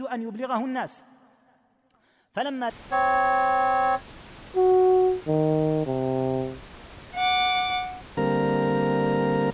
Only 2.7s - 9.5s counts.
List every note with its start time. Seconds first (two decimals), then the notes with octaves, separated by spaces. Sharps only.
2.91 C4 C#5
4.56 F#4
5.27 D#3
5.86 C3
7.14 F#5 D6
8.17 D3 G3 A#3 C4 A#4 A#5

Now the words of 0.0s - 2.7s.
أن يبلغه الناس. فلما